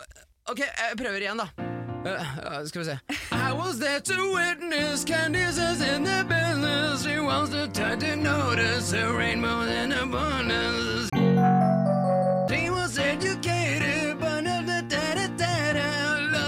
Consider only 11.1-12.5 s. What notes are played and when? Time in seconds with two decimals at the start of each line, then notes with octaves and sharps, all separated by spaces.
11.12 C#3 F#3 A#3 G5
11.37 F#5
11.61 E5
11.86 D5
12.04 C#5
12.22 C#5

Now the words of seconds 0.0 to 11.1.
Ok, jeg prøver igjen, da. Uh, uh, skal vi se. I was there to witness Candice's in the business. She wants to touch and notice a rainbow in abundance.